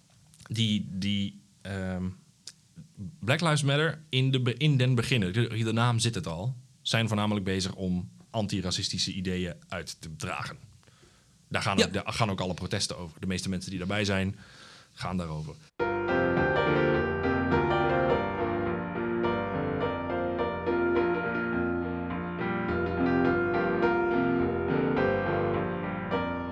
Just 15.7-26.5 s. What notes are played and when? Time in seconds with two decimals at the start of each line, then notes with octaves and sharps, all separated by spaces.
15.79 G1 F4 A#4
16.08 F2 C3 F3 G4 C5
16.37 D2 G4 C5
16.56 A#4 D5
16.66 D3 F3 A#3
16.75 G4 C5
16.94 F1 G4
17.23 F2 C3 A#3 G4
17.51 D2 F4 A#4
17.70 D5 G5
17.80 C3 A#3
17.89 C5 F5
18.09 G1 A#4 D5
18.37 G2 F3 A#3
18.66 A#1
18.95 A#2 F3 A#3
19.23 G1 A#4 D5
19.52 F2 D3
19.80 F2 A#4 D5
20.10 F3 A#3 C5 F5
20.38 F1 A#4 D5
20.66 F2 F3 A#3 F4 A#4
20.95 A#1 F4 A#4
21.14 F4 A#4
21.24 A#2 A#3
21.35 F4
21.52 F2
21.82 F3 A#3
22.10 A#1
22.38 A#2 G3
22.68 F1 F4
22.86 F4
22.97 F2 C3
23.06 G4
23.25 G1 F4
23.53 G2 F3 A#3 G4
23.82 C2 F4 A#4
24.11 C3 F3 A#3
24.39 F1
24.68 F2 D3 A#3
24.96 G1 G4 C5
25.26 G2 D3 F3 A#3
25.54 A#1
25.83 A#2 G3
26.11 F2 A#4 D5